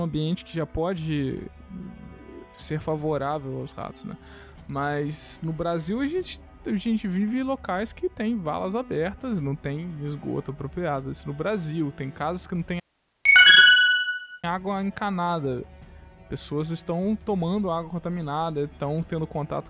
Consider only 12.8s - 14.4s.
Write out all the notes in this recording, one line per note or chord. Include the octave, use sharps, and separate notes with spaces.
C#7
F#6
G#6
F#6